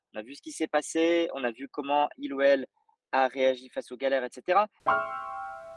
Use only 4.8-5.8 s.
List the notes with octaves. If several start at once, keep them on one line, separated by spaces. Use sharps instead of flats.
E5 G5 C6 C#6 E6 F6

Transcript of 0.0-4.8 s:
on a vu ce qui s'est passé, on a vu comment il ou elle a réagi face aux galères, etc.